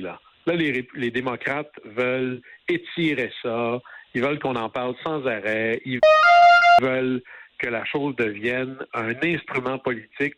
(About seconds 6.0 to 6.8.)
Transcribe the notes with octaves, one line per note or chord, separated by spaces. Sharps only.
D#5
F5
F5
F5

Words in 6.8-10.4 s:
veulent que la chose devienne un instrument politique,